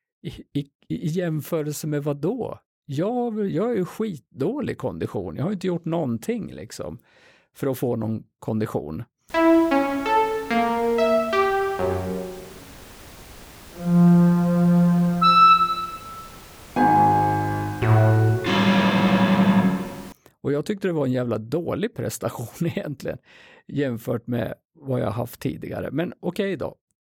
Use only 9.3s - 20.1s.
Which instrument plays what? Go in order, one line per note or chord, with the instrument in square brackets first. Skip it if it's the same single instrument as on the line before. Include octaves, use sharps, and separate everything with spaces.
[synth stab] E4
C#4
A4
A#3
E5
G4
F#2
[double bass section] F3
[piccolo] E6
[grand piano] G#1 G#2 G#5
[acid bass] A2 [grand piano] F#4
[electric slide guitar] F#3 G3 C#4 D#4 F4